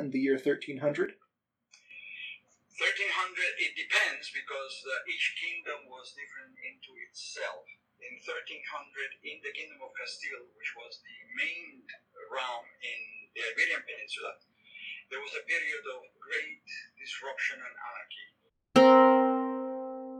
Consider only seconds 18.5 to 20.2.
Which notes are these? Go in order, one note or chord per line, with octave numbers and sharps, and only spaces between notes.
C4 A#4